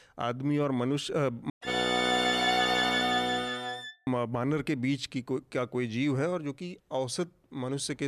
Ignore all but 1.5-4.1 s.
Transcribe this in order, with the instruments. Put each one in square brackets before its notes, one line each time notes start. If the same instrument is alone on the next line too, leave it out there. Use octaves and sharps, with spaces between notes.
[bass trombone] B1 [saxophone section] B2 B3 [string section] F5 F#5 [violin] A6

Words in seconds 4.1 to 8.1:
बानर के बीच की को, क्या कोई जीव है और जो कि औसत मनुष्य के